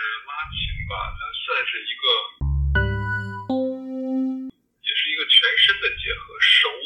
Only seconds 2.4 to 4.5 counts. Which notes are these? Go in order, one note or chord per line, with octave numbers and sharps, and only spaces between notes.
C#2
G#2 G3 B5 F#6
C4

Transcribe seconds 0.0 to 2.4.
拉琴吧，它算是一个，